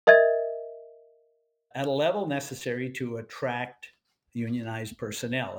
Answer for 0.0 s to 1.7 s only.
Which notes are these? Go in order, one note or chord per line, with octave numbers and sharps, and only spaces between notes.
A#4 D#5 E5 G#6 A6